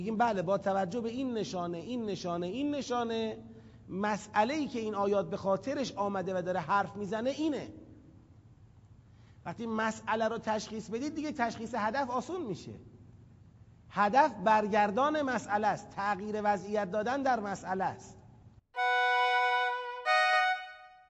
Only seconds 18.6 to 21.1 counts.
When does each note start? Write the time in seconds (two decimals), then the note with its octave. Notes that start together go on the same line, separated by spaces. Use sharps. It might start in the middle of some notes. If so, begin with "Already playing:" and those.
18.77 B4 F#5
20.06 D#5 F#5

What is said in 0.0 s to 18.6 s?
میگیم بله با توجه به این نشانه این نشانه این نشانه مسئله ای که این آیات به خاطرش آمده و داره حرف می‌زنه اینه. وقتی مسئله رو تشخیص بدید دیگه تشخیص هدف آسون میشه. هدف برگردان مسئله است. تغییر وضعیت دادن در مسئله است.